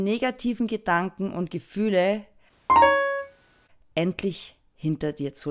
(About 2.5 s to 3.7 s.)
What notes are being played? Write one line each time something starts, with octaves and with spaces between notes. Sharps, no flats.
C6
A#5
C#5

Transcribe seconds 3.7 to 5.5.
endlich hinter dir zu